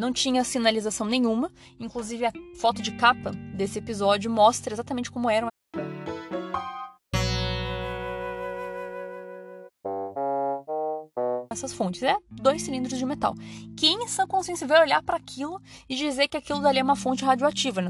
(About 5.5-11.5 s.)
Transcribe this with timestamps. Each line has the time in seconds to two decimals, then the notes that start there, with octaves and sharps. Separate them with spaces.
5.74 D3 F#3 E4
6.06 E4 A4 B4
6.31 F#3 E4 F4 C#5
6.54 F#5 G5 C6 D#6
7.14 A#1 F#3 B4 C#5
9.84 G2
10.16 C#3
10.68 D#3
11.16 B2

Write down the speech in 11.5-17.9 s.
essas fontes. É dois cilindros de metal. Quem em sã consciência vai olhar para aquilo e dizer que aquilo dali é uma fonte radioativa, né?